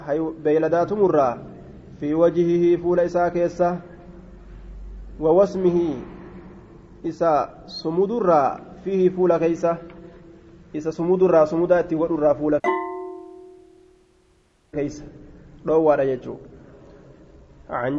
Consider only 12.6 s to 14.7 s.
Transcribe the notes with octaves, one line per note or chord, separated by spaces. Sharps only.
E4 F#4 F5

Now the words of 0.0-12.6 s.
beeyladaatumurraa fi wajihihi fuula isaa keessa wa wasmihi isa sumudurraa fiihi fuula keeysa isa sumudurraa sumudaa itti godhurraa fuula